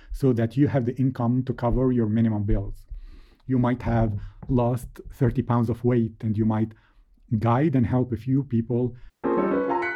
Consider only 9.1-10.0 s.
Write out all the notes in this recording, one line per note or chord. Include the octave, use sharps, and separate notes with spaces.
F3 A#3 C4 C#4 G#4
G3 D#4 F4 A4 C#5
C#4 B4
F4 A4 F5 G#5 A#5
F#6 B6 C#7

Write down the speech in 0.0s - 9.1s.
so that you have the income to cover your minimum bills. You might have lost 30 pounds of weight and you might guide and help a few people